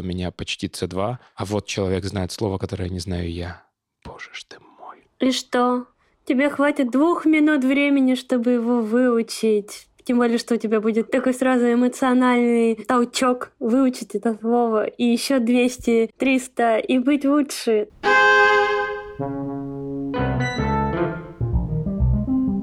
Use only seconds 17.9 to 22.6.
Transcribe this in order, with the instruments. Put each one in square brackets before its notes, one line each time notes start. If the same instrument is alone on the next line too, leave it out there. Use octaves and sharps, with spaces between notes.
[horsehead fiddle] G#4 C5
[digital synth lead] C#3
C#3
[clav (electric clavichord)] C2 B3 B4
[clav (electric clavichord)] B3 [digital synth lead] B6
[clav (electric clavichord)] C#2 [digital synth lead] A4
[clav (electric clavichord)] E3 F3
[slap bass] A#2
A#1
D#3
G3
B1
G#3
C4
G3